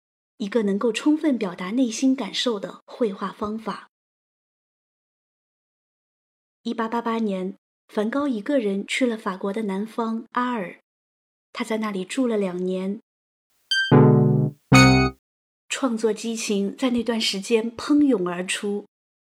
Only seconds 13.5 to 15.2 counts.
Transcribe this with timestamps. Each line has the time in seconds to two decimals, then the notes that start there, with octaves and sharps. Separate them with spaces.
13.71 G6
13.92 B2 D3 G#3
14.72 C2 C3 F#5 D#6 C#7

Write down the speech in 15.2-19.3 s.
创作激情在那段时间喷涌而出，